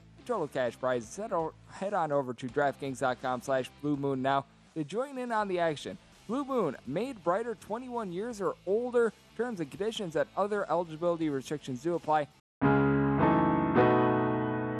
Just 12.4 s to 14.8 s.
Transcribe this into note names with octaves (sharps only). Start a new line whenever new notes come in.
C#2 C#3 G#3
F#2 E3 A3 D#4 A4
B2 A3 D#4 F#4 B4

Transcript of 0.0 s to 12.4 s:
in total cash prizes. Head, on over to DraftKings.com slash Blue Moon now to join in on the action. Blue Moon, made brighter 21 years or older. Terms and conditions and other eligibility restrictions do apply.